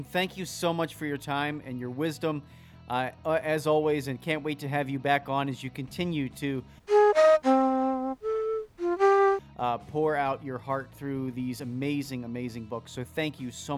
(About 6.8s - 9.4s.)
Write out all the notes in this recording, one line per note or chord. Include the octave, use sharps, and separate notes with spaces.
G#4
D#5
C4
A4
F4
G4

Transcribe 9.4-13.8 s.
uh, pour out your heart through these amazing, amazing books. So thank you so